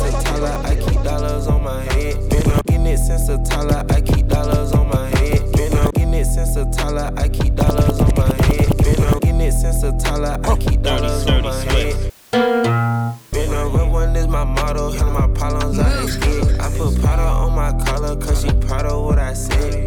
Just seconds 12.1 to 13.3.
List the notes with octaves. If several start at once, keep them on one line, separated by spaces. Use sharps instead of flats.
A#3 B3
A#2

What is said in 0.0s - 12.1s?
I keep dollars on my head. Been up it since a Tyler. I keep dollars on my head. Been up it since a Tyler. I keep dollars on my head. Since a Tyler. I keep dollars on my head.